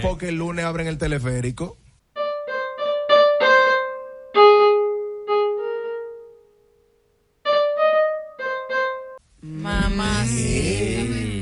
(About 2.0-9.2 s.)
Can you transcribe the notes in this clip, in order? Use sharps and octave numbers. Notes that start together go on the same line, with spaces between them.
D5
C5
D5
D5
C5
G#4
G#4
A#4
D5
D#5
C5
C5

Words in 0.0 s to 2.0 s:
Porque el lunes abren el teleférico.